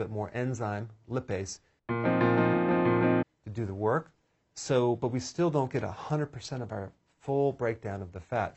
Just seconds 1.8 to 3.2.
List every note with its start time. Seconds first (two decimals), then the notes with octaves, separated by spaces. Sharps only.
1.89 A#2
2.04 F3 C4 D#4
2.21 A#2
2.37 F3 C4 D#4
2.53 A#2
2.68 F3 C4 D#4
2.85 A#2
3.01 F3 C4 D#4